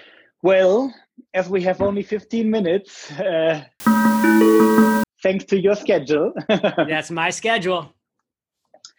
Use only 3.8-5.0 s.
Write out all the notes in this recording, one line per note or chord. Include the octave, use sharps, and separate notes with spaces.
A3
A3
E4
A4
A3
A3